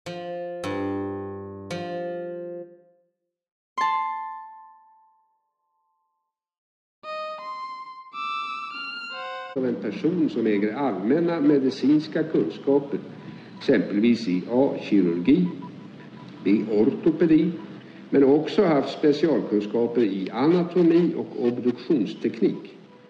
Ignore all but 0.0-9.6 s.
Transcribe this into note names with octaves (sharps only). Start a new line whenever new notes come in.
F3
G2
F3
A5 C6
D#5
C6
D6 E6
F6
C5 F#5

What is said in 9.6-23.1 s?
av en person som äger allmänna medicinska kunskaper exempelvis i A. Kirurgi, B. Ortopedi men också haft specialkunskaper i anatomi och obduktionsteknik.